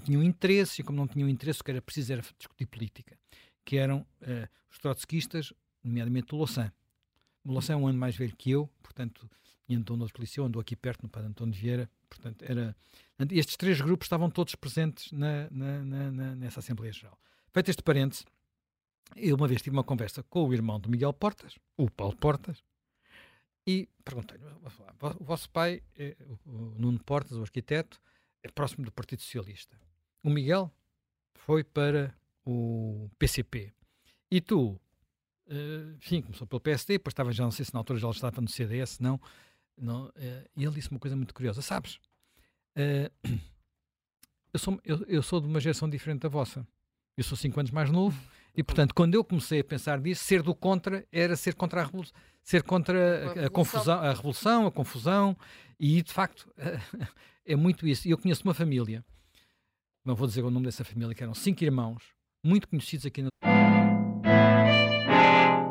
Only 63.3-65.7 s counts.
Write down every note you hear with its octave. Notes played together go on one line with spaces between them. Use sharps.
A2 F3 G#3 B3 D4 F5
A2 E3 B3 E4 E5
D5
C3 F3 G#3 D4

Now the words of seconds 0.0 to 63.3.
tinham interesse, e como não tinham interesse, o que era preciso era discutir política, que eram ah, os trotskistas, nomeadamente o Louçã. O Louçã é um ano mais velho que eu, portanto, e andou no outro liceu, andou aqui perto, no Padre António Vieira, portanto, era... Estes três grupos estavam todos presentes na- na- na- nessa Assembleia Geral. Feito este parênteses, eu uma vez tive uma conversa com o irmão do Miguel Portas, o Paulo Portas, e perguntei-lhe, o vosso pai, é, o Nuno Portas, o arquiteto, é próximo do Partido Socialista. O Miguel foi para o PCP. E tu, eh, enfim, começou pelo PSD, depois estava, já não sei se na altura já estava no CDS, não. não eh, e ele disse uma coisa muito curiosa, sabes? eh, eu, sou, eu, eu sou de uma geração diferente da vossa. Eu sou 5 anos mais novo e, portanto, quando eu comecei a pensar nisso, ser do contra era ser contra a revolução, ser contra a, a revolução. confusão, a revolução, a confusão, e de facto é muito isso. E eu conheço uma família, não vou dizer o nome dessa família, que eram cinco irmãos, muito conhecidos aqui na